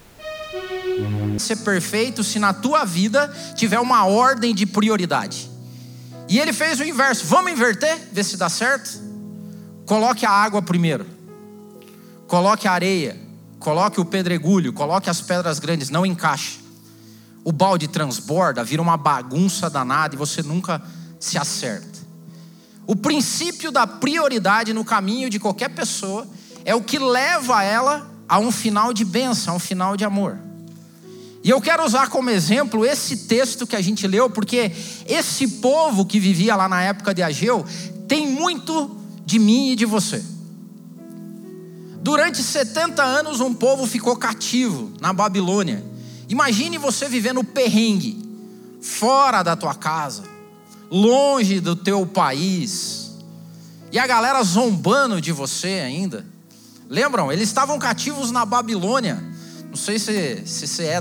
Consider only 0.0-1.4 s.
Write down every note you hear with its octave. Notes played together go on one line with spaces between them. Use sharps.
D#5
F#4
G#2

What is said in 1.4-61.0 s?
ser perfeito se na tua vida tiver uma ordem de prioridade. E ele fez o inverso. Vamos inverter? Ver se dá certo? Coloque a água primeiro. Coloque a areia coloque o pedregulho, coloque as pedras grandes, não encaixe. O balde transborda, vira uma bagunça danada e você nunca se acerta. O princípio da prioridade no caminho de qualquer pessoa é o que leva ela a um final de bênção, a um final de amor. E eu quero usar como exemplo esse texto que a gente leu, porque esse povo que vivia lá na época de Ageu tem muito de mim e de você. Durante 70 anos, um povo ficou cativo na Babilônia. Imagine você vivendo perrengue, fora da tua casa, longe do teu país, e a galera zombando de você ainda. Lembram? Eles estavam cativos na Babilônia. Não sei se, se você é